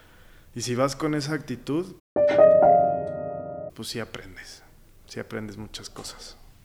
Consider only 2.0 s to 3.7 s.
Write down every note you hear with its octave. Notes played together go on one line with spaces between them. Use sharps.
D5
D5
D#5
F5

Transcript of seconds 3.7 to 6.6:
pues sí aprendes. Sí aprendes muchas cosas.